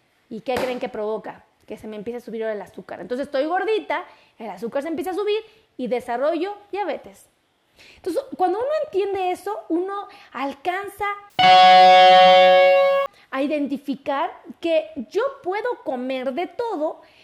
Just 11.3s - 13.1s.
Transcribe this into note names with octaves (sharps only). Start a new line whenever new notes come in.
C#5 F#5